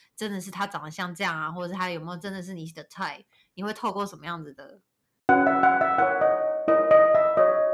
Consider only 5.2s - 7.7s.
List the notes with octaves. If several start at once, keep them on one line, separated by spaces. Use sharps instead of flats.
C#4 F#4 B4 F#5
E5
F#5
E5
E4 A#4 C#5 F#5
D#5
E4 A#4 C#5 D#5
D#5
E5
F#4 C#5 D#5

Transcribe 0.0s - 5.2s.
真的是他长得像这样啊，或者是他有没有真的是你的 type？你会透过什么样子的